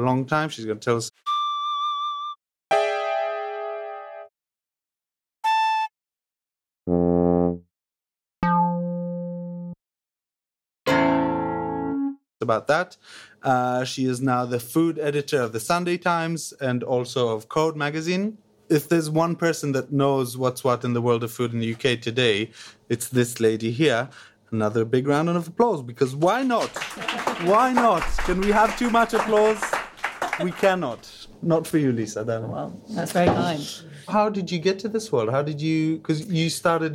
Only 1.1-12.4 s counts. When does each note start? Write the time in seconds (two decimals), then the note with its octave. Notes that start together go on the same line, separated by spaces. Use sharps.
1.26 D6
2.71 G#4 D5 E5 G5
5.44 A5
6.88 F2
8.43 F3
10.87 E2 A2 C#4 C5 B5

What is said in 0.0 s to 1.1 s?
a long time. She's going to tell us